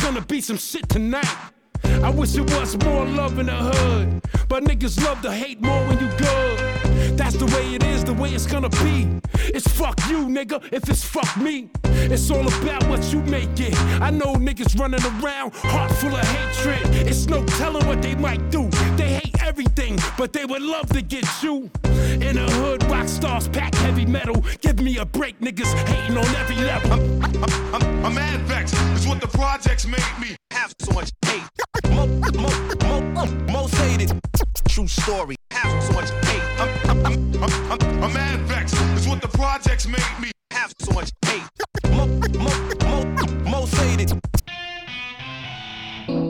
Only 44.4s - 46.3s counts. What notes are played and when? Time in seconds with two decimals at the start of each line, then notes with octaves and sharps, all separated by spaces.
44.48 F4
44.88 B3
45.20 C3 C5
45.44 A2 F#5
46.08 E3 B3 C#4